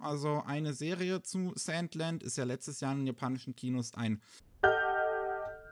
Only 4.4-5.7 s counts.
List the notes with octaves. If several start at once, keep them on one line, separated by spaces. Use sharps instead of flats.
G4 A4 D#5 F#5 F6 G6